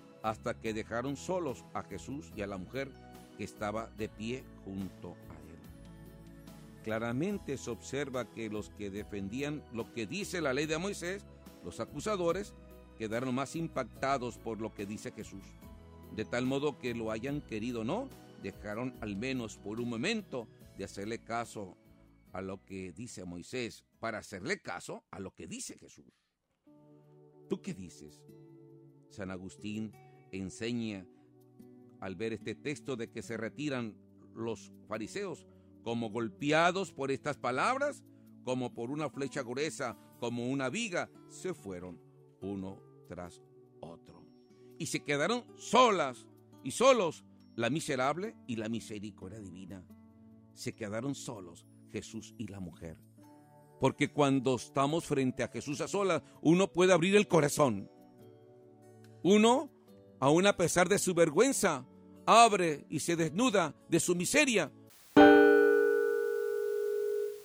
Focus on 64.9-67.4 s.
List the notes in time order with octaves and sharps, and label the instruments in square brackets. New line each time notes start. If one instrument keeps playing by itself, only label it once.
[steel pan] D4 G5 [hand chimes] G#4 A#4 F#6